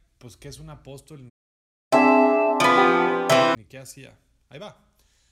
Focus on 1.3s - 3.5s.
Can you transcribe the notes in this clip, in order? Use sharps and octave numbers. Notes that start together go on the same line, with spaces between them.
C4 D4 G#4 E5
F3 B3
G4
E3 C4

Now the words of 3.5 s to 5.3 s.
ni qué hacía. Ahí va.